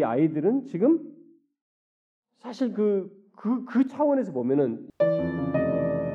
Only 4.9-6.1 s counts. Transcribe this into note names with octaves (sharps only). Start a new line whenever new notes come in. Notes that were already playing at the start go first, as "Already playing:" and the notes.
E3 D5
F2
C#3
F1 D#5
E3